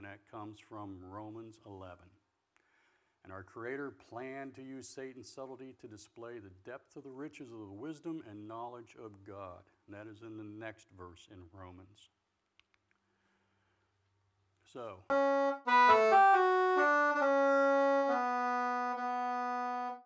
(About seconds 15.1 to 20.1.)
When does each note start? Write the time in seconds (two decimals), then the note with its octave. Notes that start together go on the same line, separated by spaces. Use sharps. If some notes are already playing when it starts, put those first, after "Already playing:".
Already playing: C#4
15.67 B3 B4
15.89 A3 A4
16.11 G4
16.33 F#4
16.76 D4
17.15 D4
17.21 C#4
18.08 B3
18.96 B3